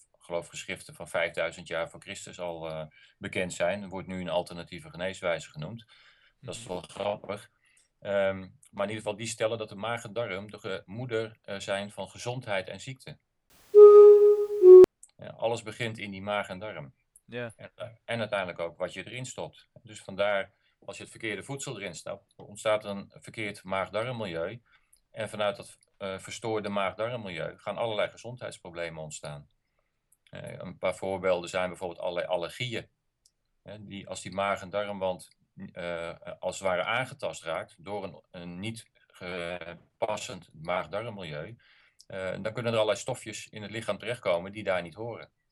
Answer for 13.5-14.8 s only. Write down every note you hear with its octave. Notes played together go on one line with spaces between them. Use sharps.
G#4
F#4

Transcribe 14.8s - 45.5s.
Alles begint in die maag en darm. Ja. En, en, uiteindelijk ook wat je erin stopt. Dus vandaar, als je het verkeerde voedsel erin stapt, ontstaat er een verkeerd maag-darmmilieu. En vanuit dat uh, verstoorde maag-darmmilieu gaan allerlei gezondheidsproblemen ontstaan. Uh, een paar voorbeelden zijn bijvoorbeeld allerlei allergieën. die, als die maag- en darmwand uh, als het ware aangetast raakt door een, een niet passend maag-darmmilieu, uh, dan kunnen er allerlei stofjes in het lichaam terechtkomen die daar niet horen.